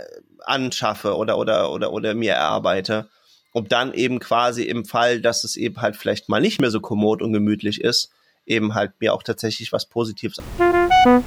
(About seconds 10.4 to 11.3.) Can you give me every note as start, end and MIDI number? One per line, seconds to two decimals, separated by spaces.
10.60 10.70 65
10.72 10.85 65
10.90 11.02 78
11.05 11.17 59